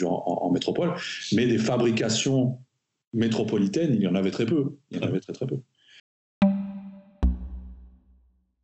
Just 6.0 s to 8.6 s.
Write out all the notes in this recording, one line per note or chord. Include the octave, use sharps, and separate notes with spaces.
G3
B1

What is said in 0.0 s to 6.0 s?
en, en métropole, mais des fabrications métropolitaine, il y en avait très peu. Il y en avait très très peu.